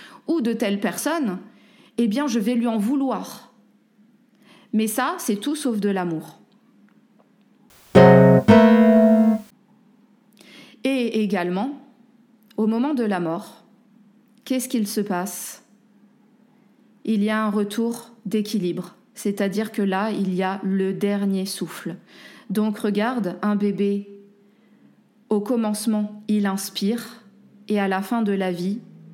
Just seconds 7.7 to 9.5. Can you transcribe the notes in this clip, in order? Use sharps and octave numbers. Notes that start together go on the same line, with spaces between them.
C3 F#3 F#4 G#4 C5 D#5
A3 A#3 B4 E5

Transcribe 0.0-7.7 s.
ou de telle personne, eh bien je vais lui en vouloir. Mais ça, c'est tout sauf de l'amour.